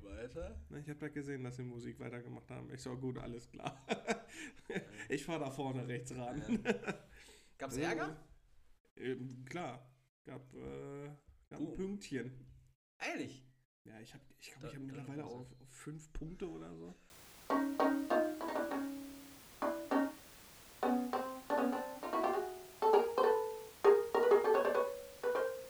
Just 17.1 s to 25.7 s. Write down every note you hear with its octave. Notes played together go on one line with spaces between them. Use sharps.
C#4 D#4
C#4 D#4
D#4 F4
E4
D#4
D4 E4
C#4 D#4
D4 E4
C#4 D#4
B3 C#4
C4
D4
B3 C#4
C4 D4
D#4 F4
E4 F#4
F4 G4
F#4 G#4
A4
G#4 A#4
C5
A4 B4
G#4 A#4
A#4
B4
G#4 A#4
G4 A4
B4 C#5
C5 D5
B4 C#5
B4
A#4 C5